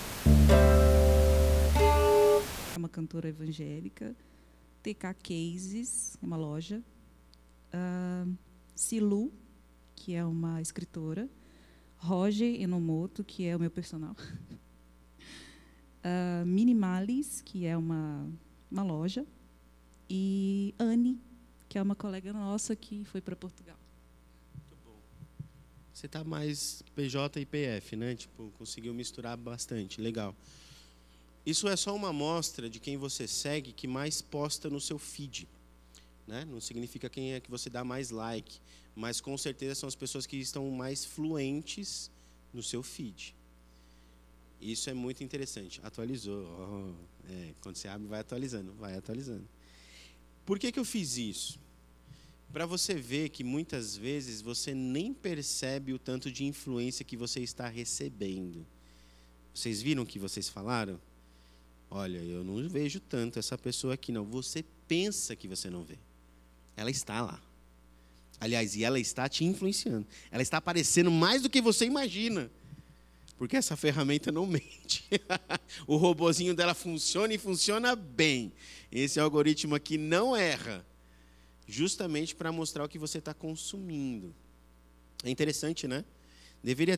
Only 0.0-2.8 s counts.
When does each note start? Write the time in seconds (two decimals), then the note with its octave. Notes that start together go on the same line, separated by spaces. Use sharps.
0.26 D2
0.49 G3 C4 E5
1.75 D4 G#4